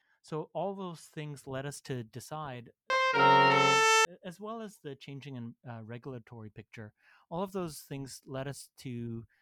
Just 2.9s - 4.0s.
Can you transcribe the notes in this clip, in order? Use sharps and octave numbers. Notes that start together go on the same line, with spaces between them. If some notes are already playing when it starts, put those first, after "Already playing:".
Already playing: C5
C#3 F#3 C4 A#4
A4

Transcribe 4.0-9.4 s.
as well as the changing in uh, regulatory picture. All of those things led us to,